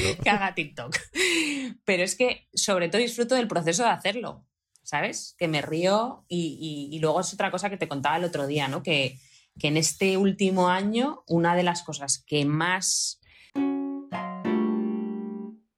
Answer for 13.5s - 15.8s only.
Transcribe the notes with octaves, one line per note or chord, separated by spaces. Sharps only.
C#4 F#4
F#3 D#5 F5 G#5 C6
G3 A3 A#3 D4 F4 F#4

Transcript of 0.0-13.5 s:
que haga TikTok. Pero es que sobre todo disfruto del proceso de hacerlo. ¿Sabes? Que me río y, y luego es otra cosa que te contaba el otro día, ¿no? Que, que en este último año una de las cosas que más